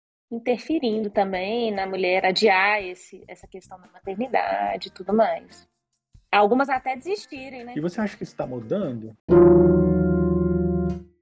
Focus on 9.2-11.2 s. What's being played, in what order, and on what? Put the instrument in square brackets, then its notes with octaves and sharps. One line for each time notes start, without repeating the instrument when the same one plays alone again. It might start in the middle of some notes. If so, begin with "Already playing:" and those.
[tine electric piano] D#2 E3 F#3 [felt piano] D#4 F4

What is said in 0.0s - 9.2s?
interferindo também na mulher adiar esse, essa questão da maternidade e tudo mais. Algumas até desistirem, né? E você acha que isso está mudando?